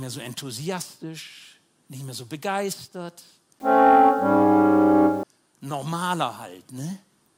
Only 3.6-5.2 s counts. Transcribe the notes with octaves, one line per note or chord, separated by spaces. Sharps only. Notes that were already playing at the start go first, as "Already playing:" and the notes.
A3 C4 C#4
G#2 G3 C#4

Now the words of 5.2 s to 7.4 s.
normaler halt, ne?